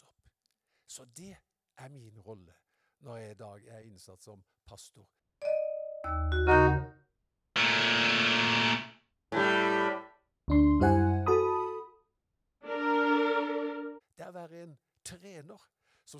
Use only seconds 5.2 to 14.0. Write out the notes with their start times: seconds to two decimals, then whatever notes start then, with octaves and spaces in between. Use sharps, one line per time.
5.42 D5 D#5
6.04 D#2 E6
6.32 F#4
6.47 C#3 D#4 F#4 A#4 G6
7.57 A#2 A3
9.32 A2 G3
10.48 D2 D4 C6
10.80 F#2 G3 E4 C5 F#5 G#5
11.26 F#4 A4 A5 B5 D#6
12.65 D4 A#4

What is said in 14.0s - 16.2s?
Det er å være en trener som